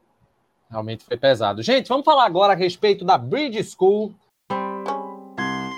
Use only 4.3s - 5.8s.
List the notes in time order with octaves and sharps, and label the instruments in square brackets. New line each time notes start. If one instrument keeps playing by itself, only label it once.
[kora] G3 C4 [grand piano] B5
[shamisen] G#3 C#4
[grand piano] C2 G#6 [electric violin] C6